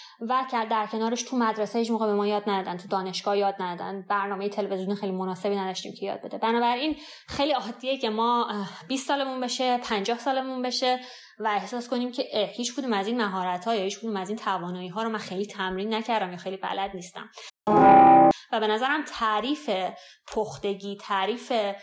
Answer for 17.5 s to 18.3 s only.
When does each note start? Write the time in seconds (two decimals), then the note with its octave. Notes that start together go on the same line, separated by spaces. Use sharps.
17.67 G#3
17.72 E3
17.76 C3
17.81 G3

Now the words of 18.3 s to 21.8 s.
و به نظرم تعریف پختگی تعریف